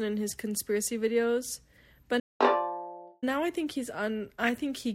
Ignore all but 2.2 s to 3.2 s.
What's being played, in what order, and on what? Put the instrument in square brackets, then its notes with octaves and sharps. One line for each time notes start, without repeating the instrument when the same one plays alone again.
[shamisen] F3 C5 D5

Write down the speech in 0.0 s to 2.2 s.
and his conspiracy videos, but